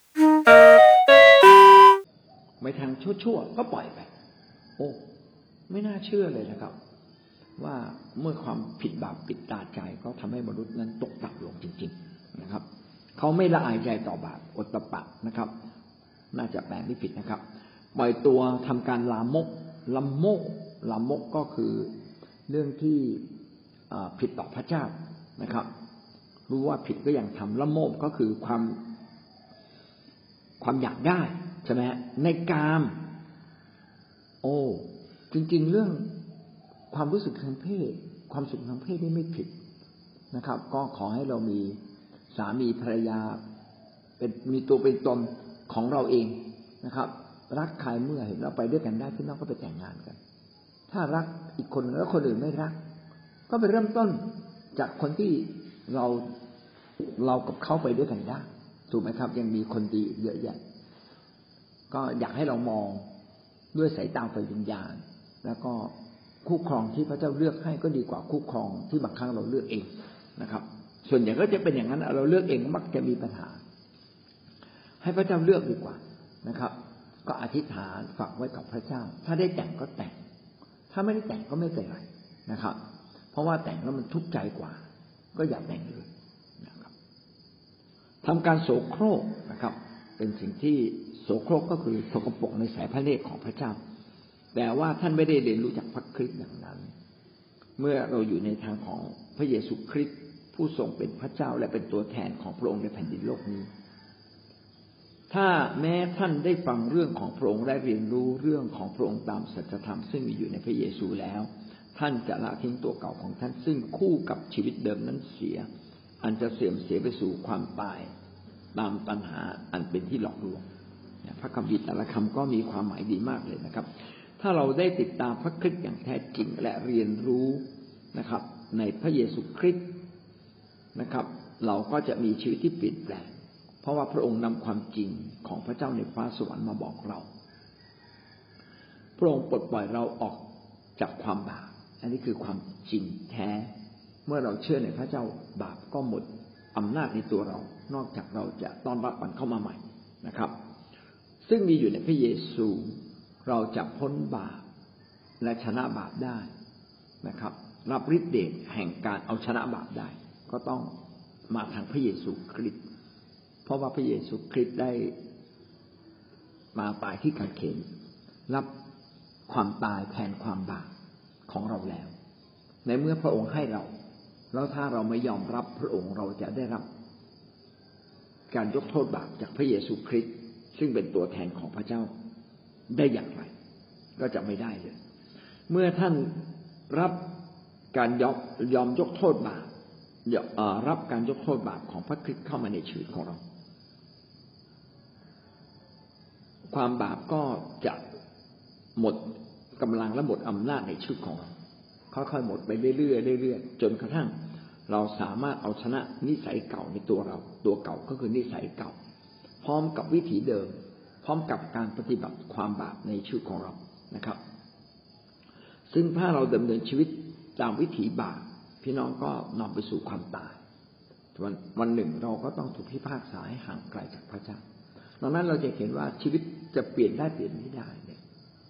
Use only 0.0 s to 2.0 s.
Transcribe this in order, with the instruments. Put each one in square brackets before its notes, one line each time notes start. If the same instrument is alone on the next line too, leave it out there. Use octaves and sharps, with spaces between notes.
[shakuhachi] D#4
[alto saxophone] A#3 [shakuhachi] D#5
[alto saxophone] F#5
[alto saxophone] C#5 [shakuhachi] E5
[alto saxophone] G4 [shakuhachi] B5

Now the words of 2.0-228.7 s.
ไม่ทางชั่วๆก็ปล่อยไปโอ้ไม่น่าเชื่อเลยนะครับว่าเมื่อความผิดบาปปิดตาใจก็ทำให้มนุษย์นั้นตกต่ำลงจริง ๆนะครับเขาไม่ละอายใจต่อบาปอดตะปะนะครับน่าจะแปลไม่ผิดนะครับปล่อยตัวทำการลามกลำโมกลามกก็คือเรื่องที่ผิดต่อพระเจ้านะครับรู้ว่าผิดก็ยังทำละโมกก็คือความความอยากได้ใช่ไหมในกามโอ้จริง ๆ เรื่องความรู้สึกทางเพศความสุขทางเพศนี่ไม่ผิดนะครับ ก็ขอให้เรามีสามีภรรยาเป็นมีตัวเป็นตนของเราเองนะครับรักใครเมื่อเห็นเราไปด้วยกันได้พี่น้องก็ไปแต่งงานกันถ้ารักอีกคนแล้วคนอื่นไม่รักก็ไปเริ่มต้นจากคนที่เราเรากับเขาไปด้วยกันได้ถูกไหมครับ ยังมีคนดีเยอะแยะก็อยากให้เรามองด้วยสายตาไฟวิญญาณแล้วก็คู่ครองที่พระเจ้าเลือกให้ก็ดีกว่าคู่ครองที่บางครั้งเราเลือกเองนะครับส่วนใหญ่ก็จะเป็นอย่างนั้นเราเลือกเองมักจะมีปัญหาให้พระเจ้าเลือกดีกว่านะครับก็อธิษฐานฝากไว้กับพระเจ้า ถ้าได้แต่งก็แต่งถ้าไม่ได้แต่งก็ไม่เป็นไรนะครับเพราะว่าแต่งแล้วมันทุกข์ใจกว่าก็อย่าแต่งเลยนะครับทำการโสโครกนะครับเป็นสิ่งที่โสโครกก็คือสกปรกในสายพระเนตรของพระเจ้าแต่ว่าท่านไม่ได้เรียนรู้จากพระคริสต์อย่างนั้นเมื่อเราอยู่ในทางของพระเยซูคริสต์ผู้ทรงเป็นพระเจ้าและเป็นตัวแทนของพระองค์ในแผ่นดินโลกนี้ถ้าแม้ท่านได้ฟังเรื่องของพระองค์และเรียนรู้เรื่องของพระองค์ตามสัจธรรมซึ่งมีอยู่ในพระเยซูแล้วท่านจะละทิ้งตัวเก่าของท่านซึ่งคู่กับชีวิตเดิมนั้นเสียอันจะเสื่อมเสียไปสู่ความตายตามตัณหาอันเป็นที่หลอกลวงพระคำบิแต่ละคำก็มีความหมายดีมากเลยนะครับถ้าเราได้ติดตามพระคริสต์อย่างแท้จริงและเรียนรู้นะครับในพระเยซูคริสต์นะครับเราก็จะมีชีวิตที่เปลี่ยนแปลงเพราะว่าพระองค์นำความจริงของพระเจ้าในฟ้าสวรรค์มาบอกเราพระองค์ปลดปล่อยเราออกจากความบาปอันนี้คือความจริงแท้เมื่อเราเชื่อในพระเจ้าบาปก็หมดอำนาจในตัวเรานอกจากเราจะต้อนรับมันเข้ามาใหม่นะครับซึ่งมีอยู่ในพระเยซูเราจะพ้นบาปและชนะบาปได้นะครับรับฤทธิ์เดชแห่งการเอาชนะบาปได้ก็ต้องมาทางพระเยซูคริสต์ราะว่าพระเยซูคริสต์ได้มาตายที่กางเขนรับความตายแทนความบาปของเราแล้วในเมื่อพระองค์ให้เราแล้วถ้าเราไม่ยอมรับพระองค์เราจะได้รับการยกโทษบาปจากพระเยซูคริสต์ซึ่งเป็นตัวแทนของพระเจ้าได้อย่างไรก็จะไม่ได้เลยเมื่อท่านรับการยอมยอมยกโทษบาปรับการยกโทษบาปของพระคริสต์เข้ามาในชีวิตของเราความบาปก็จะหมดกำลังและหมดอำนาจในชีวิตของเราค่อยๆหมดไปเรื่อยๆเรื่อยๆจนกระทั่งเราสามารถเอาชนะนิสัยเก่าในตัวเรา ตัวเก่าก็คือนิสัยเก่าพร้อมกับวิถีเดิมพร้อมกับการปฏิบัติความบาปในชีวิตของเรานะครับซึ่งถ้าเราดำเนินชีวิตตามวิถีบาปพี่น้องก็นำไปสู่ความตายวันวันหนึ่งเราก็ต้องถูกพิพากษาให้ห่างไกลจากพระเจ้าดังนั้นเราจะเห็นว่าชีวิตจะเปลี่ยนได้เปลี่ยนไม่ได้เนี่ย